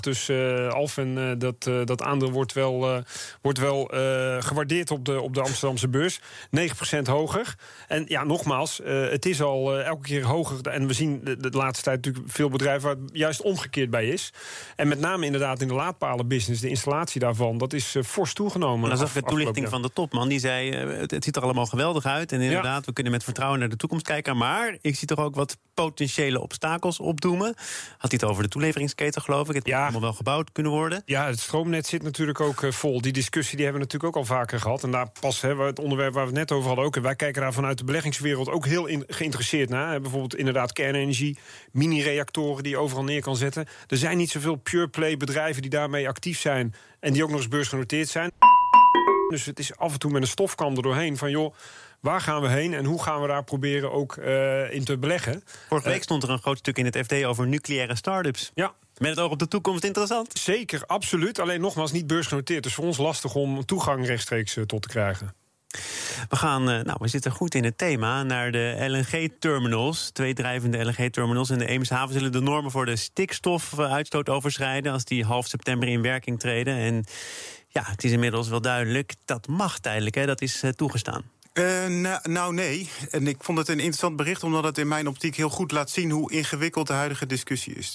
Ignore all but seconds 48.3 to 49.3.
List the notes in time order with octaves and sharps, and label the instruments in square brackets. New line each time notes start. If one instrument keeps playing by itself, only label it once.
[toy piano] B5
B5
F4
G4